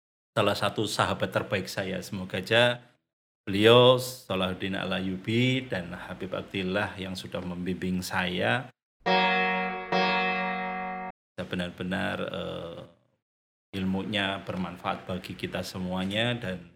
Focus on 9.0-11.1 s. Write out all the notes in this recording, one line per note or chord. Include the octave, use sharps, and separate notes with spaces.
F#3 A#3
F#3 A#3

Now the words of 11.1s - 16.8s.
benar-benar uh, ilmunya bermanfaat bagi kita semuanya dan